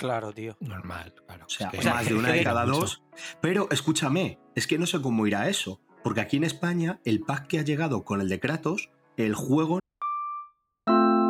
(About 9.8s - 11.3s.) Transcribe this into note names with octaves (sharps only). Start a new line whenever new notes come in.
D6
A3 C4 F4 E6